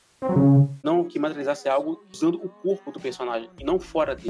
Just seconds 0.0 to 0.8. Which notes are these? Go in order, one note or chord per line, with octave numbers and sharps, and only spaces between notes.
C4
F#3
C#3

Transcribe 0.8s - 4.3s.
não que materializasse algo usando o corpo do personagem e não fora dele.